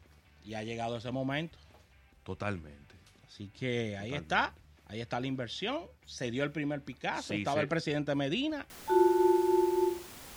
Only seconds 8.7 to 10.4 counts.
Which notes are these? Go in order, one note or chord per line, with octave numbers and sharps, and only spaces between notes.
F4 F#4 A5